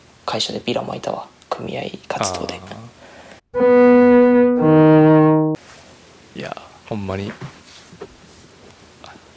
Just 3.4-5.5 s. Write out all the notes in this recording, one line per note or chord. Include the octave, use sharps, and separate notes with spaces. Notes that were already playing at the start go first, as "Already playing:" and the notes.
B3
D#3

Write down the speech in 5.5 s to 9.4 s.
いやほんまに。あ